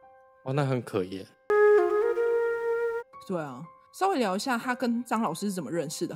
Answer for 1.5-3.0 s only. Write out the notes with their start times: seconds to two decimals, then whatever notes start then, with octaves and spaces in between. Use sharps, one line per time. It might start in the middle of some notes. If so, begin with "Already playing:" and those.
Already playing: G#4
1.78 F4
1.90 G#4
2.02 A#4
2.15 A#4